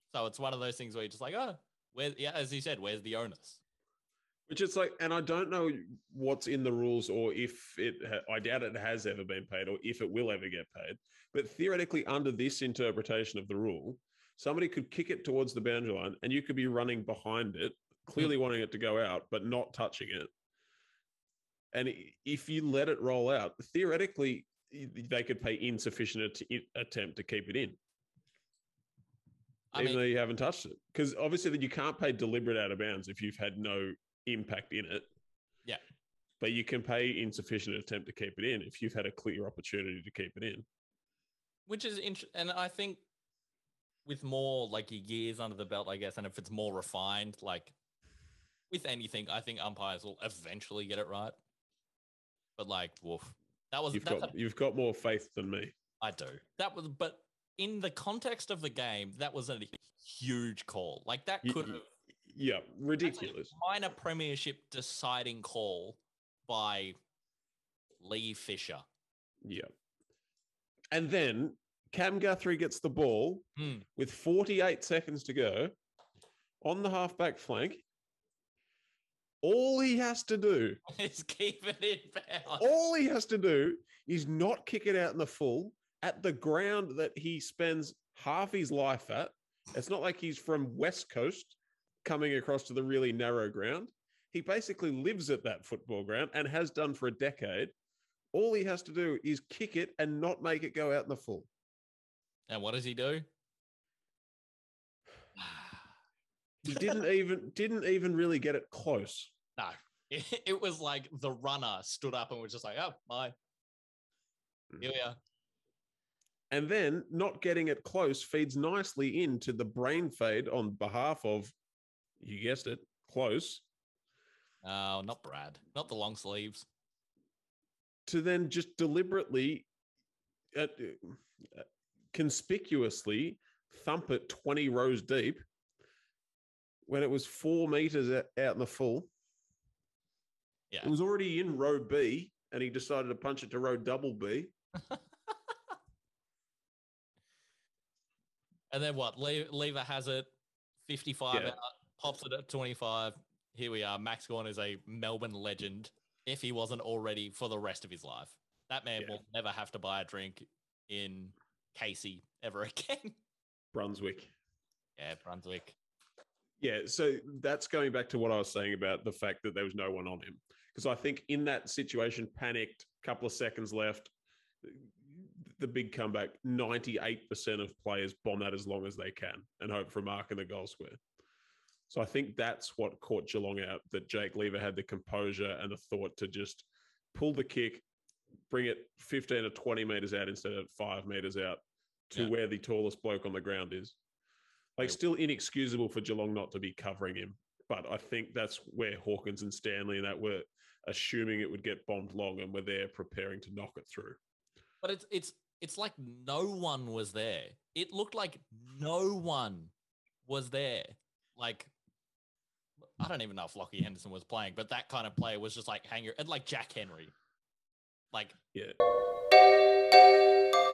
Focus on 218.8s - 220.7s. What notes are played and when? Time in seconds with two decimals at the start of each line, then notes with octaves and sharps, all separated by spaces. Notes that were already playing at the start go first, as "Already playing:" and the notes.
Already playing: B4 D5 F5 C#6
219.32 G4 C5 D#5 F#5
219.92 G4 C5 D#5 F#5
220.53 C5 F5 D6